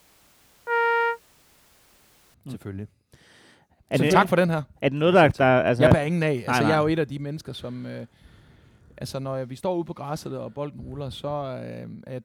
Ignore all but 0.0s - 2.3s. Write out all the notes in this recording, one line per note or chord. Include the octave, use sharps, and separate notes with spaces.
A#4